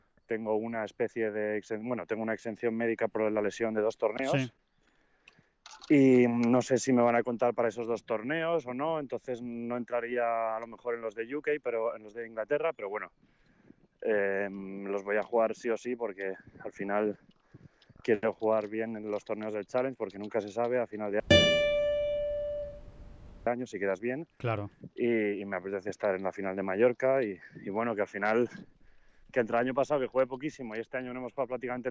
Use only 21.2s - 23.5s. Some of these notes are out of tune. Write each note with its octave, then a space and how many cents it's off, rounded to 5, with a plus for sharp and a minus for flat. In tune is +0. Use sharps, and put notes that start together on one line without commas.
D5 +0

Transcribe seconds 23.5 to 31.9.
año si quedas bien Claro. y, y me apetece estar en la final de Mallorca y, y bueno, que al final, que entre el año pasado que jugué poquísimo y este año no hemos jugado prácticamente